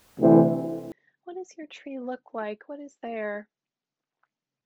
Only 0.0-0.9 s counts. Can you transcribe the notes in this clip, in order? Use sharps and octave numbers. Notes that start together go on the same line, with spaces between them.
D2 C3 E3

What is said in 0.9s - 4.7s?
what does your tree look like? What is there?